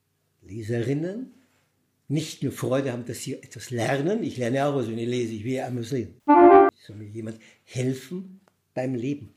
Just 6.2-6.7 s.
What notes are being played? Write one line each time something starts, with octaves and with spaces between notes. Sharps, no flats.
D4
F4
G4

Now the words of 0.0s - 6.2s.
Leserinnen, nicht nur Freude haben, dass sie etwas lernen. Ich lerne auch was, wenn ich lese. Ich will ja einmal lesen.